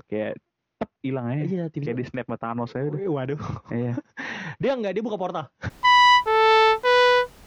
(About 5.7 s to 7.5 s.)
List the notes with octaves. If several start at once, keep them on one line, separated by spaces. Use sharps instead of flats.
B5
A4
B4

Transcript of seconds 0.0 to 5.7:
Kayak tep, hilang aja. Iya, Kayak di snap Thanos aja udah. Waduh. Iya. Dia enggak dia buka portal.